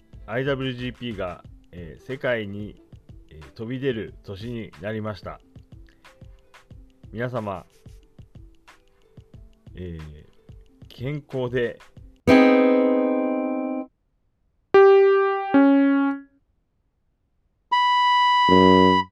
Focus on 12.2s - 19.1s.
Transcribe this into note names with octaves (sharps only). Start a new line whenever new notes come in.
B3 C4 D#4 G#4
G4
C#4
B5
F#2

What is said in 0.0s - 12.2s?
IWGP が、えー、世界に、えー、飛び出る年になりました。皆様、えー、健康で、